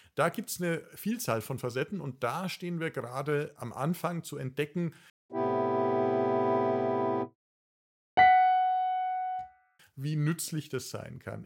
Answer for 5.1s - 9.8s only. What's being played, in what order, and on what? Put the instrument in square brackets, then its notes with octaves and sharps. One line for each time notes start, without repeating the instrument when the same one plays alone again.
[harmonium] A2 C3 B3 E4 G4
[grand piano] F#5 B6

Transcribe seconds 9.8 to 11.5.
wie nützlich das sein kann.